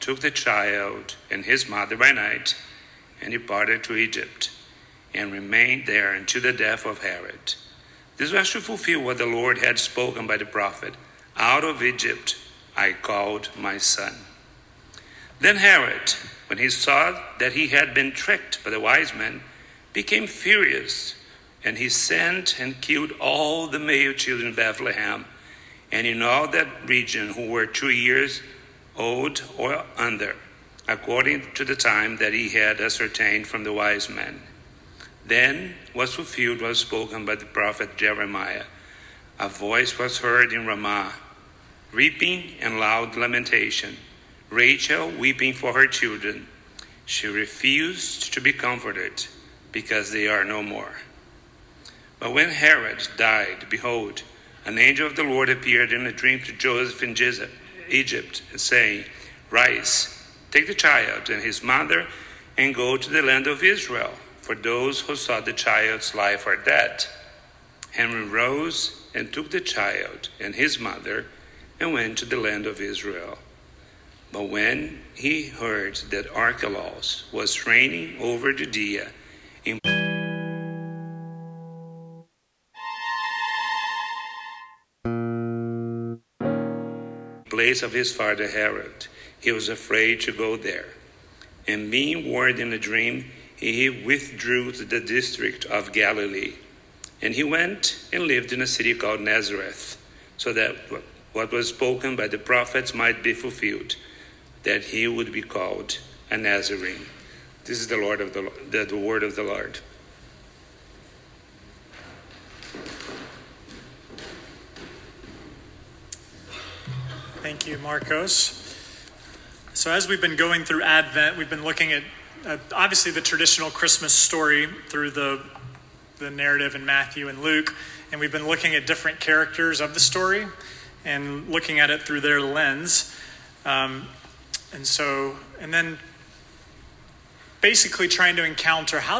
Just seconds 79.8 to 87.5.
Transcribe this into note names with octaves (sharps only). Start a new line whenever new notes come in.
E3 G3 G#6 D#7 G7
A5 A#5 C6
A#2
A#2 D#3 C#4